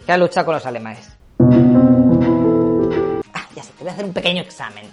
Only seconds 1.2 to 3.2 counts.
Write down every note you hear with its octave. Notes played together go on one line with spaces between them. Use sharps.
B2
B2
C4
C4
E3
E4
A4
A4
G4
G4